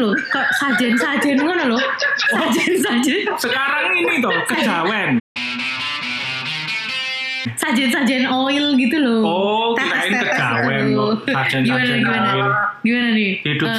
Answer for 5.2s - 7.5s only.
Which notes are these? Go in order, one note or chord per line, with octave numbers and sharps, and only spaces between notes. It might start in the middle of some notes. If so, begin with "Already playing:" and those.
B2
C3
D3
B2
C#3
C3
D#3
A3
C4